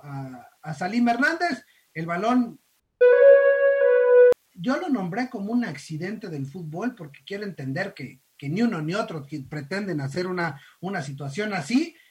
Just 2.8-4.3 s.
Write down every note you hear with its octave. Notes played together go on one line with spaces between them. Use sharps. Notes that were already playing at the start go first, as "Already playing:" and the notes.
B4
C#5
B4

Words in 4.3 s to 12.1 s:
yo lo nombré como un accidente del fútbol porque quiero entender que, ni uno ni otro pretenden hacer una, una situación así.